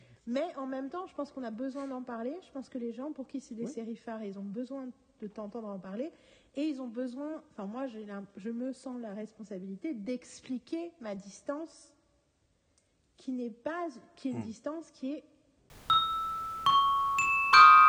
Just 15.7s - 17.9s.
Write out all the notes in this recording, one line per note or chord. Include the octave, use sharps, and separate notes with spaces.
E6
C#6
E7
C6 C#6 D#6 F6 G6 D7